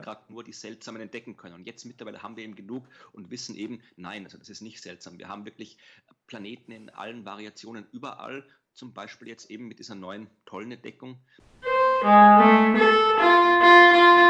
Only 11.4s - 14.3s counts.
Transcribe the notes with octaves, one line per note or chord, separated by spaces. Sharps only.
C5
G#3
A3
A4
F4
F4
F4